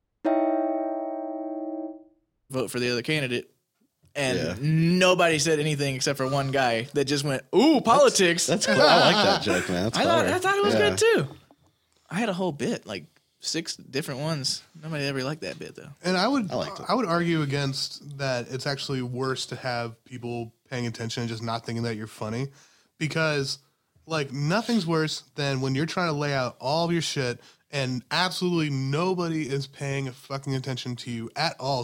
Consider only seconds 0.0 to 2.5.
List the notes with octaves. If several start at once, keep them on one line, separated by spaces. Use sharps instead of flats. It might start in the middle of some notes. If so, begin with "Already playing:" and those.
D#4 E4 C#5 D#5 E5 G5